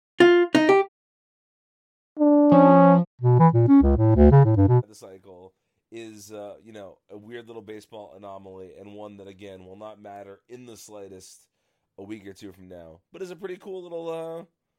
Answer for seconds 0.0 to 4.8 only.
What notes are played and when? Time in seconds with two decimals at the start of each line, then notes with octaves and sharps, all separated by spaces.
0.20 F4
0.55 D#4
0.69 G4
2.19 D4
2.52 F3 C#4
3.21 B2
3.39 E3
3.53 A#2
3.68 C#4
3.83 C#2
3.97 A2
4.16 D2
4.31 C#3
4.45 A2
4.56 G2
4.68 B2